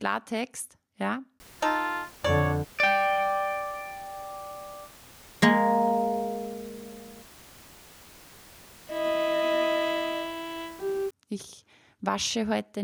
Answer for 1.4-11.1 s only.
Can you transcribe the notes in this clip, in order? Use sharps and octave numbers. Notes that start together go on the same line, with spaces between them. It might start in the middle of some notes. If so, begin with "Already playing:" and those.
D#4 F4 A4
F2 D3 C#5 D5
D5 G5
G#3 A#3
E4 D#5
G4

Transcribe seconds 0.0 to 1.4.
Klartext, ja.